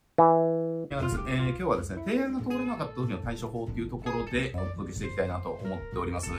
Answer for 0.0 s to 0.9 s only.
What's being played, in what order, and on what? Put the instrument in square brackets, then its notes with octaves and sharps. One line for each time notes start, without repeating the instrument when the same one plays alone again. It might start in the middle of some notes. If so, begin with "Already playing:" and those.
[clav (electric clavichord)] E3